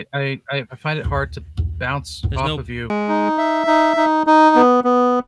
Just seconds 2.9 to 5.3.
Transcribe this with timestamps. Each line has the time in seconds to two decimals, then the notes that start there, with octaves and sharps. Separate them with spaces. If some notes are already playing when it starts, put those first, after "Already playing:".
Already playing: G#3
3.09 D#4
3.38 E5
3.67 D#4
3.97 D#4
4.27 D#4
4.56 B3
4.84 B3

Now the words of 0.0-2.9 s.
I I I find it hard to bounce There's off no- of you.